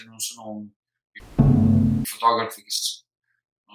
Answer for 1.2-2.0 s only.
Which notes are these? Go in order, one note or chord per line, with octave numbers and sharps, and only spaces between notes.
G1 C#3 A3 B3